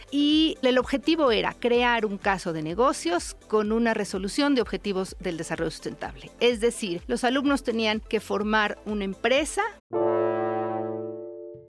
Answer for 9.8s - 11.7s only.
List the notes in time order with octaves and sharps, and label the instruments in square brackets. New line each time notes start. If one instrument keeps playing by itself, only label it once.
[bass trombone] A2 [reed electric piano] F4 A4 D5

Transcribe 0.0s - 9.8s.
y el objetivo era crear un caso de negocios con una resolución de objetivos del desarrollo sustentable. Es decir, los alumnos tenían que formar una empresa,